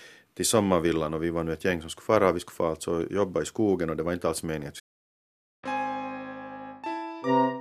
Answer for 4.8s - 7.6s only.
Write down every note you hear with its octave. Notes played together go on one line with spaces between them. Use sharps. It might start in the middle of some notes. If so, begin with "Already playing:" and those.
G#1 C4 G#5
E4 A5
C3 B4 A#5 D6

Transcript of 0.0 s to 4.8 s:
till sommarvillan och vi var nu ett gäng som skulle fara. Vi skulle få alltså jobba i skogen och det var inte alls meningen att vi